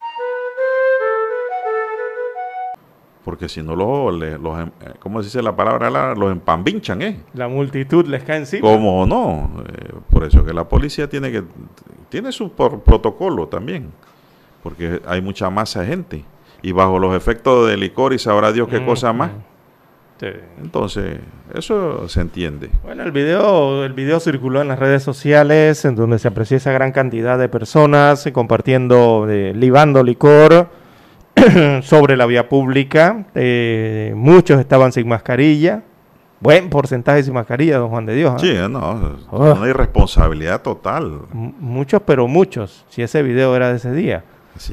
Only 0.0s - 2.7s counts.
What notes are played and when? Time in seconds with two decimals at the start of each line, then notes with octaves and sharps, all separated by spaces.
0.01 A#5
0.18 B4
0.57 C5
0.99 A4
1.29 B4
1.50 F#5
1.64 A4
1.97 B4
2.15 B4
2.35 F#5